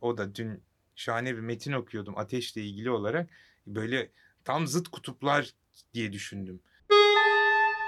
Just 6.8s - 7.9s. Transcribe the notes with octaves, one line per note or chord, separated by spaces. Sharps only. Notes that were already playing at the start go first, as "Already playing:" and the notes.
G#4
A5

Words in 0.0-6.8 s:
o da dün şahane bir metin okuyordum ateşle ilgili olarak. Böyle tam zıt kutuplar diye düşündüm.